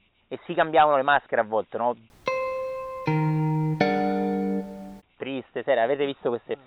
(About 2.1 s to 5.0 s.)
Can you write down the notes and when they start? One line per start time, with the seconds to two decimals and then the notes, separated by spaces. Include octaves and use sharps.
2.28 C5
3.07 D#3 A#4
3.81 G3 D4 G#4 A#4 D5 F#5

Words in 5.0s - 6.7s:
Triste, seria, avete visto queste?